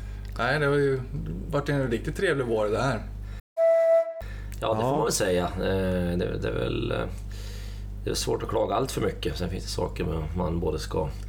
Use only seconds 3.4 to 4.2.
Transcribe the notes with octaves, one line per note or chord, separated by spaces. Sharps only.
E5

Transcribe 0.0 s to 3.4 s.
Nej det har ju varit en riktigt trevlig vår det här.